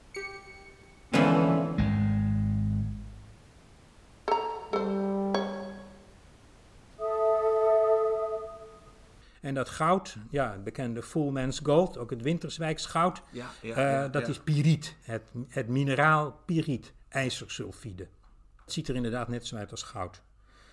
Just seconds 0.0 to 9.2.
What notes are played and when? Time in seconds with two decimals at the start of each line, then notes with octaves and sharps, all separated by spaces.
0.14 G4 C#7
1.14 D3 E3 F3 G#3 A#3 B3 C#4 B4
1.78 G#1 G#3
4.28 A4 A#5
4.73 G3 A4 C5
5.34 C#5
6.99 A4 E5 D#6